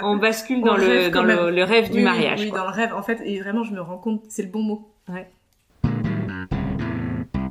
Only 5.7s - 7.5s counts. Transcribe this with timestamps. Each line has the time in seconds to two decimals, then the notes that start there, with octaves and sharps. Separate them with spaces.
5.84 A#2 D3 G#3
6.04 A2 D#3 F#3 G3
6.28 F#2
6.51 D1 C2 C#3
6.79 E2 A2 C3
7.34 C2